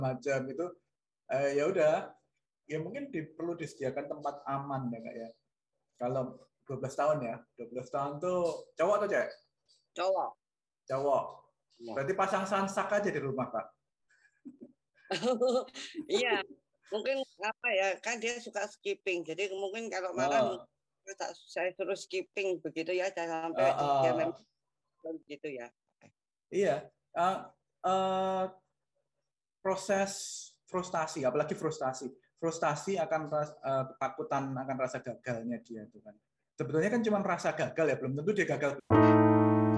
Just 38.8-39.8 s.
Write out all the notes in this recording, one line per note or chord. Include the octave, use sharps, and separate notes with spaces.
A2 A3 D#4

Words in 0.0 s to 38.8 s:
macam itu eh, ya udah. Ya mungkin di, perlu disediakan tempat aman ya kak ya. Kalau 12 tahun ya 12 tahun tuh cowok atau cewek Cowok. Cowok. Ya. Berarti pasang sansak aja di rumah, Pak. iya. Mungkin apa ya, kan dia suka skipping. Jadi mungkin kalau marah oh. saya suruh skipping begitu ya, jangan sampai uh, uh. dia memang begitu ya. Iya. Uh, uh, proses frustasi, apalagi frustasi. Frustasi akan uh, ketakutan akan rasa gagalnya dia tuh kan. Sebetulnya kan cuma rasa gagal ya, belum tentu dia gagal